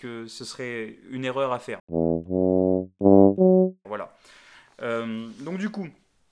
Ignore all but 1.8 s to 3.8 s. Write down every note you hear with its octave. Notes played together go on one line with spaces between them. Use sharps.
E2
F#2
G2
F#3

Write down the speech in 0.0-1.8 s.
que ce serait une erreur à faire.